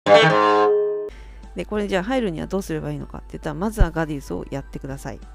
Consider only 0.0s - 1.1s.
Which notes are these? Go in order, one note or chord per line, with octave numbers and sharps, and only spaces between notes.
G2
A3
D#3
G#2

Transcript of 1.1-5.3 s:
で、これじゃあ入るにはどうすればいいのかって言ったら、まずはガディウスをやってください。